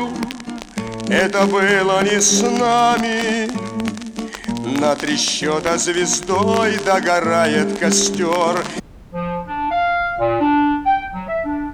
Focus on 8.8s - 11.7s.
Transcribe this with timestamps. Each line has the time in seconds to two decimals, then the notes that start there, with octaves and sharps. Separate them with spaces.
9.13 F3
9.47 D4
9.71 F5
10.19 A#2
10.40 D4
10.86 G5
11.13 F#3
11.28 E5
11.44 D4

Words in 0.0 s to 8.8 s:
это было не с нами. На три счета звездой догорает костер.